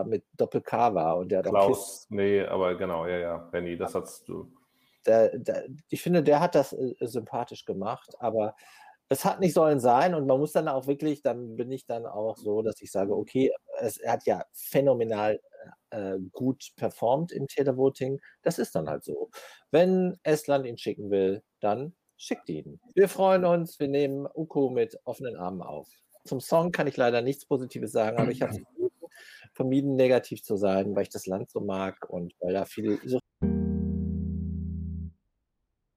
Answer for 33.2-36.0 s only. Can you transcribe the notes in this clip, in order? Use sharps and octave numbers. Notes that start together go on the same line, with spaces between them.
E2 G3 A#3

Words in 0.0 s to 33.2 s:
mit Doppel-K war. Und der Klaus, nee, aber genau, ja, ja, Benny, das hast du. Der, der, ich finde, der hat das äh, sympathisch gemacht, aber es hat nicht sollen sein und man muss dann auch wirklich, dann bin ich dann auch so, dass ich sage, okay, es, hat ja phänomenal äh, gut performt im Televoting. Das ist dann halt so. Wenn Estland ihn schicken will, dann schickt ihn. Wir freuen uns, wir nehmen Uko mit offenen Armen auf. Zum Song kann ich leider nichts Positives sagen, aber ich habe vermieden, negativ zu sein, weil ich das Land so mag und weil da viele, so